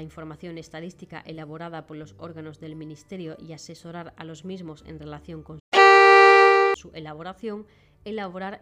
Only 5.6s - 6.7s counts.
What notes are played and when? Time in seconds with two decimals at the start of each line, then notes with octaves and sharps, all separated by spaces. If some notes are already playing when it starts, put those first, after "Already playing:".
5.73 G4 A#4